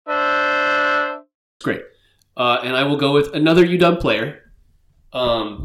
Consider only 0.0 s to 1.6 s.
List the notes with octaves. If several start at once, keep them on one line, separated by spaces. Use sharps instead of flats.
D4 C5 E5